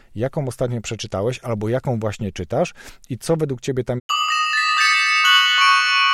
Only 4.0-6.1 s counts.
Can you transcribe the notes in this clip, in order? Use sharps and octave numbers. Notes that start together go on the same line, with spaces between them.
D6 D#6 F#7
D#6 A#6 E7
A6 B6
D#6 G6 A6 B6 C#7 E7
C#6 F#6 F#7 G7
C#6 D7